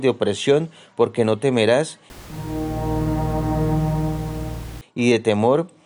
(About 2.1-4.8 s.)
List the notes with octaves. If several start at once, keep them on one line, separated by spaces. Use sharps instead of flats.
A#1 D#3